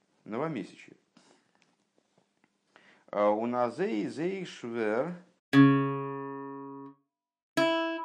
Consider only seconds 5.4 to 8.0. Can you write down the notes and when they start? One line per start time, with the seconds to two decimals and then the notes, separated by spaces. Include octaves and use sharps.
5.53 C#3
7.57 E4